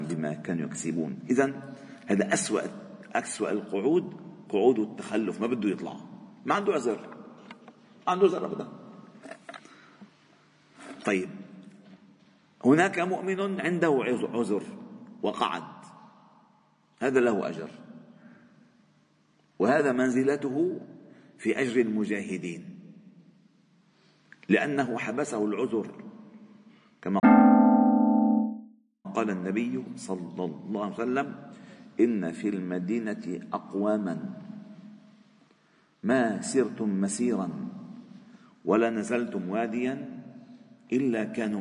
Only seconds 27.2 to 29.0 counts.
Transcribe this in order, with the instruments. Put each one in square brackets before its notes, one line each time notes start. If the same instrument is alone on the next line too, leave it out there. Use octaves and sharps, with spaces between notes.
[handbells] A3 B3 C4 D4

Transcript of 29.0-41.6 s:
قال النبي صلى الله عليه وسلم إن في المدينة أقواما. ما سرتم مسيرا ولا نزلتم واديا إلا كانوا